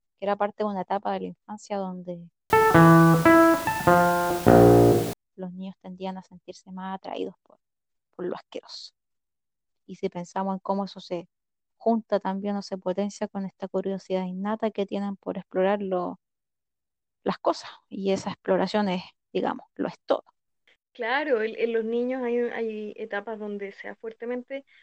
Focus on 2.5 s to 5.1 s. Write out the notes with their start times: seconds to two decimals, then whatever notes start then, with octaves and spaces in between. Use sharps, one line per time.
2.53 A4
2.75 E3
3.25 E4
3.67 A5
3.87 F3
4.47 A#1